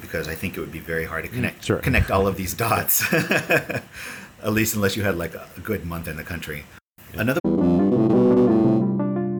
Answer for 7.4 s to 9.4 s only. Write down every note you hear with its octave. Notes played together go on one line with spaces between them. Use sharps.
E2 G3
G2
F2 D4
G2 F4
B2
A2 C3
A2
B2 G3
D4
B2
A2 F4
C3
G3
D4
F4